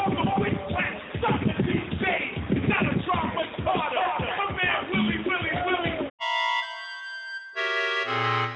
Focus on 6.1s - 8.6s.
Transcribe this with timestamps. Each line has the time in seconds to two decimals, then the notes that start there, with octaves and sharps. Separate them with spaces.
6.20 E5 F5 A#5 B5 C#6
6.61 G6
7.55 F#4 G4 A#4 C#5 E5
8.05 A#2 C4 G#4 A4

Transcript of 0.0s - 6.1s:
On the quick something these days. Not a drama starter. My man Willie, Willie, Willie